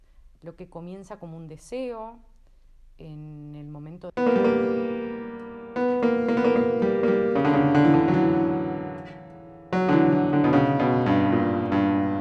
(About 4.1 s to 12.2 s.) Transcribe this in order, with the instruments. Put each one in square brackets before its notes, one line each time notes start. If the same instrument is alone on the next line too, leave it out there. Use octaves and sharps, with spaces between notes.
[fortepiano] B3
A#3
G3
A#3
B3
A#3
A#3
B3
A#3
A#3
G3
A#3
G3
C#3
D3
C#3
D3
E3
D3
F#3
E3
F#3
D3
E3
E3
D3
B2
C#3
B2
G2
A#2
G2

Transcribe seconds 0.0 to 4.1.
lo que comienza como un deseo en el momento